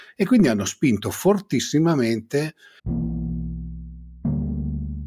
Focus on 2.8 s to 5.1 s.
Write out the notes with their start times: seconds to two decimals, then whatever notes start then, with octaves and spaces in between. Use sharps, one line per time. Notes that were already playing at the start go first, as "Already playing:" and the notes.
2.86 B1 E3 A#3
4.25 D2 D3 G3 A#3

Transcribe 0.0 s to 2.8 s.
E quindi hanno spinto fortissimamente